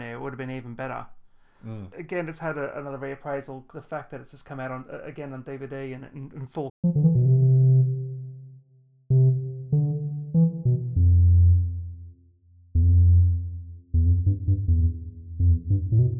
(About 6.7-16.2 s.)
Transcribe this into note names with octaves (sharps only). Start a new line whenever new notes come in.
F3
D3
E3
B2
C3
C3
D3
E3
B2
F2
E2
F2
E2
F2
G2
G2
E2
F2
E2
G2
A2
B2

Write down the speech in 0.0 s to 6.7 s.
there, it would have been even better. Mm. Again, it's had a, another reappraisal. The fact that it's just come out on again on DVD and in, in full